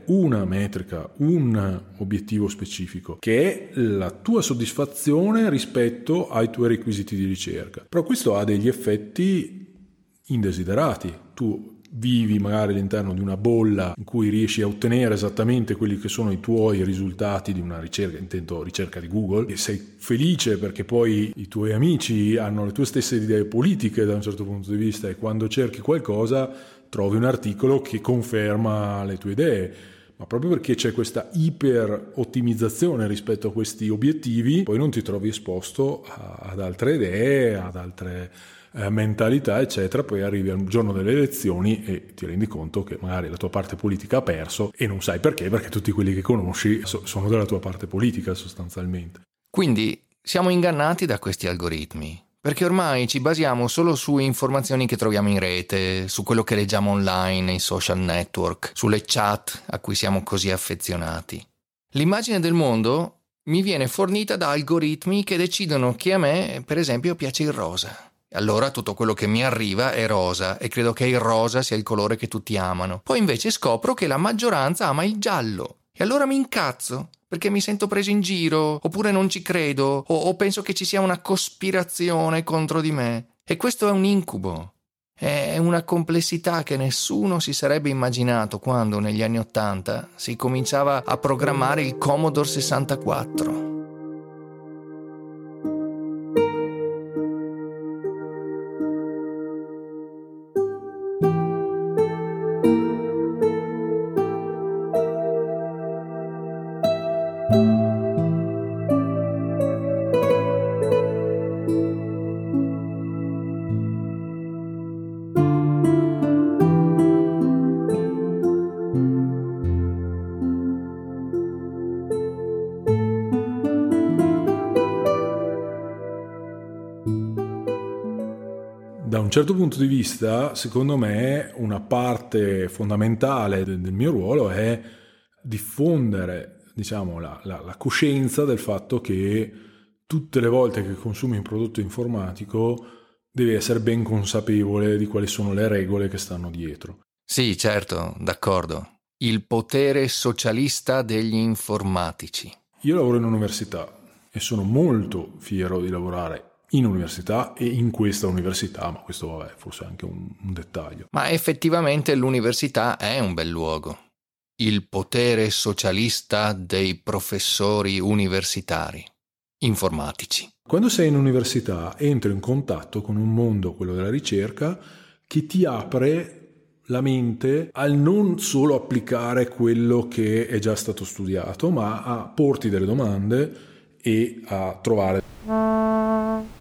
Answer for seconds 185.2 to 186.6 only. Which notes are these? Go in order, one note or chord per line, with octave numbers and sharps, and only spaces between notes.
A3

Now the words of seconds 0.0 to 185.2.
una metrica, un obiettivo specifico, che è la tua soddisfazione rispetto ai tuoi requisiti di ricerca. Però questo ha degli effetti indesiderati. Tu vivi magari all'interno di una bolla in cui riesci a ottenere esattamente quelli che sono i tuoi risultati di una ricerca, intento ricerca di Google, e sei felice perché poi i tuoi amici hanno le tue stesse idee politiche da un certo punto di vista e quando cerchi qualcosa trovi un articolo che conferma le tue idee ma proprio perché c'è questa iper ottimizzazione rispetto a questi obiettivi, poi non ti trovi esposto ad altre idee, ad altre eh, mentalità, eccetera, poi arrivi al giorno delle elezioni e ti rendi conto che magari la tua parte politica ha perso e non sai perché, perché tutti quelli che conosci so- sono della tua parte politica sostanzialmente. Quindi siamo ingannati da questi algoritmi. Perché ormai ci basiamo solo su informazioni che troviamo in rete, su quello che leggiamo online, nei social network, sulle chat a cui siamo così affezionati. L'immagine del mondo mi viene fornita da algoritmi che decidono che a me, per esempio, piace il rosa. Allora tutto quello che mi arriva è rosa e credo che il rosa sia il colore che tutti amano. Poi invece scopro che la maggioranza ama il giallo. E allora mi incazzo perché mi sento preso in giro, oppure non ci credo, o, o penso che ci sia una cospirazione contro di me. E questo è un incubo. È una complessità che nessuno si sarebbe immaginato quando negli anni Ottanta si cominciava a programmare il Commodore 64. Punto di vista, secondo me, una parte fondamentale del, del mio ruolo è diffondere diciamo, la, la, la, coscienza del fatto che tutte le volte che consumi un prodotto informatico devi essere ben consapevole di quali sono le regole che stanno dietro. Sì, certo, d'accordo. Il potere socialista degli informatici. Io lavoro in università e sono molto fiero di lavorare in università e in questa università, ma questo vabbè, forse è anche un, un dettaglio. Ma effettivamente l'università è un bel luogo. il potere socialista dei professori universitari, informatici. Quando sei in università entri in contatto con un mondo, quello della ricerca, che ti apre la mente al non solo applicare quello che è già stato studiato, ma a porti delle domande e a trovare